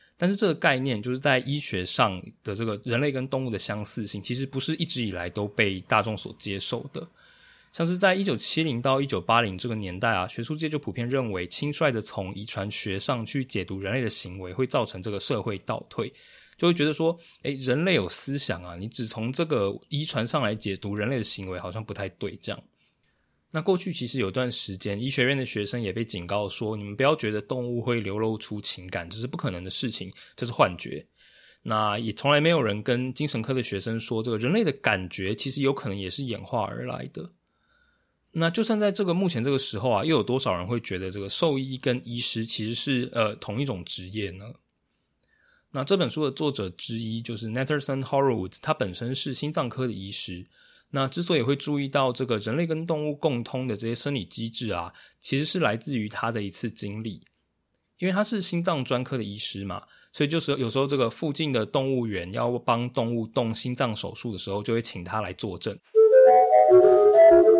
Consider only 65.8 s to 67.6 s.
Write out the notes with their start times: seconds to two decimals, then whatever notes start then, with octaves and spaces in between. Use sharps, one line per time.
65.95 A4
66.11 C5
66.26 F#5
66.51 D#5
66.69 F#4
66.82 G#4
67.13 E5
67.30 F4
67.45 A4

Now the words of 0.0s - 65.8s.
但是这个概念就是在医学上的这个人类跟动物的相似性，其实不是一直以来都被大众所接受的。像是在一九七零到一九八零这个年代啊，学术界就普遍认为，轻率的从遗传学上去解读人类的行为，会造成这个社会倒退，就会觉得说，诶，人类有思想啊，你只从这个遗传上来解读人类的行为，好像不太对，这样。那过去其实有段时间，医学院的学生也被警告说：“你们不要觉得动物会流露出情感，这是不可能的事情，这是幻觉。”那也从来没有人跟精神科的学生说，这个人类的感觉其实有可能也是演化而来的。那就算在这个目前这个时候啊，又有多少人会觉得这个兽医跟医师其实是呃同一种职业呢？那这本书的作者之一就是 Natterson Horowitz，他本身是心脏科的医师。那之所以会注意到这个人类跟动物共通的这些生理机制啊，其实是来自于他的一次经历，因为他是心脏专科的医师嘛，所以就是有时候这个附近的动物园要帮动物动心脏手术的时候，就会请他来作证。